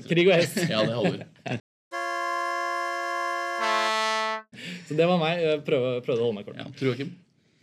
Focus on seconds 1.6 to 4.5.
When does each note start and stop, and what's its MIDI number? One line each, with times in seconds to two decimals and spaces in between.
1.92 3.87 65
1.92 3.87 73
1.92 3.87 84
3.61 4.36 57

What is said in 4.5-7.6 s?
Så det var meg. Jeg prøvde, prøvde å holde meg kort. Ja. Tror Joakim?